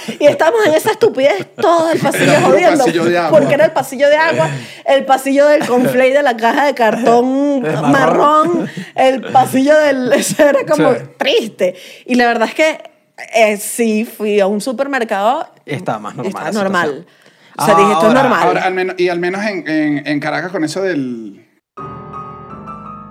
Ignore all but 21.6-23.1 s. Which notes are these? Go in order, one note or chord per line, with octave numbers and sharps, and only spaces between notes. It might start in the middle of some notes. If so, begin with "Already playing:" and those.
E1 D#2 D3 G3 C#6 D#6
C#6 D#6
A#1 G#2 D#3 D6 E6
D6 E6
C#6 D#6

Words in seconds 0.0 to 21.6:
Y estamos en esa estupidez todo el pasillo Era jodiendo. pasillo de agua. Porque era el pasillo de agua, el pasillo del conflay de la caja de cartón Marrón. marrón, el pasillo del... Eso era como Sí. triste. Y la verdad es que eh, sí, fui a un supermercado. Estaba más normal Estaba la normal. O sea, dije, esto es Ahora- normal. Ahora, al menos, y al menos en, en, en Caracas con eso del...